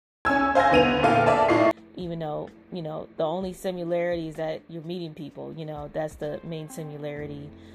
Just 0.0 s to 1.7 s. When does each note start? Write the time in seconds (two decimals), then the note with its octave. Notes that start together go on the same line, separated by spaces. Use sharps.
0.25 C#4 G#5 E6 G#6
0.55 C5 F5 G#5 G#6 A#6
0.71 D3 B3 D#7 F7
1.03 A#2 A4 F5 G5 D#7
1.26 D5 E5 A5
1.48 A2 F4 D#5 C#6 C7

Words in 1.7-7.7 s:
even though you know the only similarity is that you're meeting people you know that's the main similarity